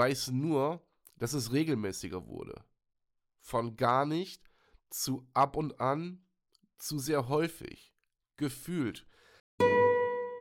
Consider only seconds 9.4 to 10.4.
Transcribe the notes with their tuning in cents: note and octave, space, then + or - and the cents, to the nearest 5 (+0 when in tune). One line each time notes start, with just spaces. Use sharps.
B4 -20